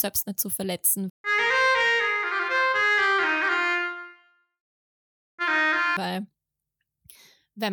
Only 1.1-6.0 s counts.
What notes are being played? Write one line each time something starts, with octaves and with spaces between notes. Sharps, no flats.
G#4
A#4
C5
A#4
G#4
F4
G4
F4
C5
G#4
G4
F4
D#4
G4
F4
F4
D#4
F4